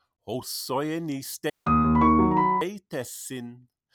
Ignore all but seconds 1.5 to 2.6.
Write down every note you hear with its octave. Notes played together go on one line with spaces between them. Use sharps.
D#2 D#6
D#2
B5
D#3 C#6
F#3
A#5
B5